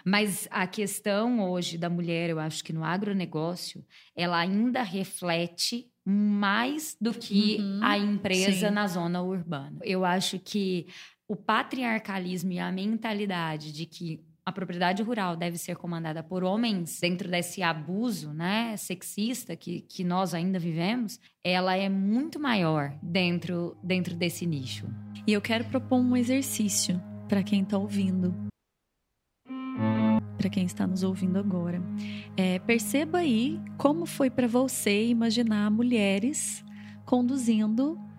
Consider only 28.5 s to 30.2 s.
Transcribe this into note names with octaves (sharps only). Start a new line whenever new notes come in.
C4
A2 A3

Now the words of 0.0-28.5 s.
Mas a questão hoje da mulher, eu acho que no agronegócio, ela ainda reflete mais do que uhum, a empresa sim. na zona urbana. Eu acho que o patriarcalismo e a mentalidade de que a propriedade rural deve ser comandada por homens dentro desse abuso né, sexista que, que nós ainda vivemos, ela é muito maior dentro, dentro desse nicho. E eu quero propor um exercício para quem está ouvindo,